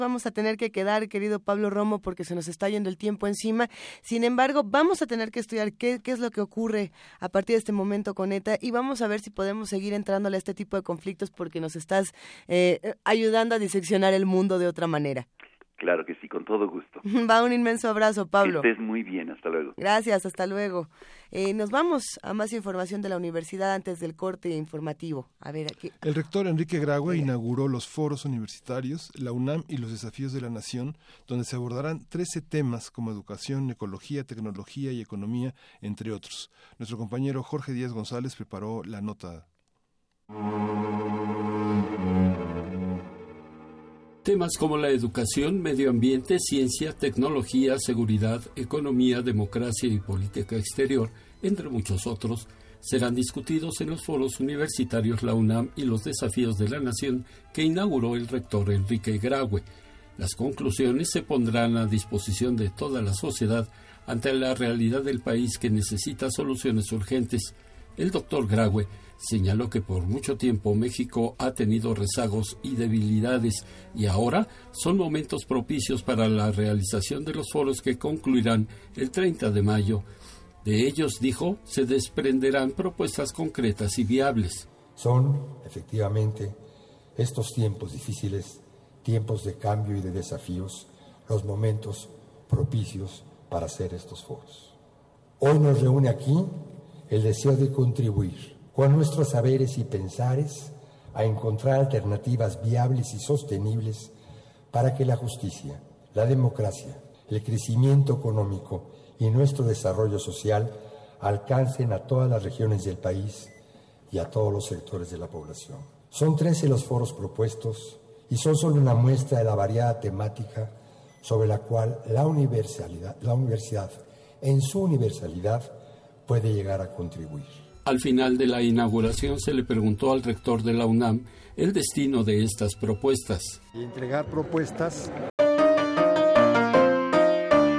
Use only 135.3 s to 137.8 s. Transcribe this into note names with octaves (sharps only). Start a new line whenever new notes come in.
D4 D5
G2 D#4 D#5
D4 D5
F3 D#4 D#5
D#4 D#5
A#2 D4 D5
A#3 A#4
F3 C4 C5
F3 D#4 D#5
D2 D4 D5